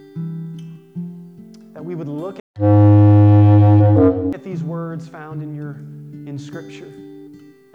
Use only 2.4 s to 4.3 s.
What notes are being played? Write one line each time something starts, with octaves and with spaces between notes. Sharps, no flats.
G#2
G#2
F#2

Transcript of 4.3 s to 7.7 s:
at these words found in your in scripture and